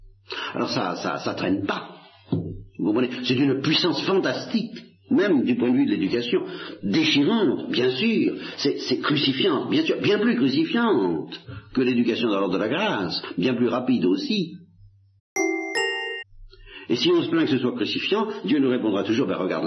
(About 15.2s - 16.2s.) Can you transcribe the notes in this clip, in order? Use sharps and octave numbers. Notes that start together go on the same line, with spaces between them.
E4 F#4 G4 C7
G4 A4 A#4 A#6 F7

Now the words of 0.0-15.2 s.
Alors ça, ça, ça traîne pas. Vous comprenez? C'est une puissance fantastique, même du point de vue de l'éducation, déchirante, bien sûr, c'est crucifiante, bien sûr, bien plus crucifiante que l'éducation dans l'ordre de la grâce, bien plus rapide aussi.